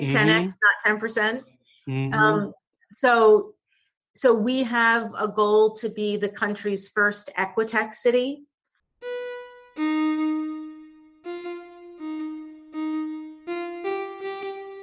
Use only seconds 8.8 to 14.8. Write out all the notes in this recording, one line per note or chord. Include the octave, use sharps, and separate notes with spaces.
B4
D#4
F4
D#4
D#4
F4
G4
G4